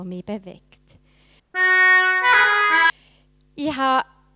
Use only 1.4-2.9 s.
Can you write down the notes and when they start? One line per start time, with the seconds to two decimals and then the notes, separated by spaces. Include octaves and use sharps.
1.55 F#4
2.23 B4
2.33 G#4
2.71 E4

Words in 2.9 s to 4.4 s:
Ich habe,